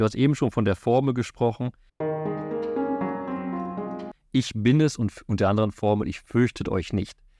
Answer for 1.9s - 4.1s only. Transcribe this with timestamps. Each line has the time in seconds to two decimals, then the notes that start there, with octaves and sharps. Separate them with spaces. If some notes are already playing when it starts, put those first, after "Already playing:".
2.00 D#3
2.25 G#3
2.51 A#3
2.76 C#4
3.01 F#3
3.27 C4
3.52 F4
3.77 G#3